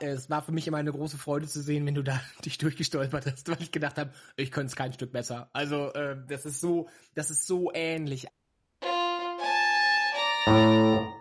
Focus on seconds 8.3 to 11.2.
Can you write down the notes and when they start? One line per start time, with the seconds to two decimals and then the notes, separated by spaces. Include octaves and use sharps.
8.82 F4
9.39 G#5 A5
10.14 D5 A#5
10.47 A2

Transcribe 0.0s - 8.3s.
äh, es war für mich immer eine große Freude zu sehen, wenn du da dich durchgestolpert hast, weil ich gedacht habe, ich könnte es kein Stück besser. Also äh, das ist so, das ist so ähnlich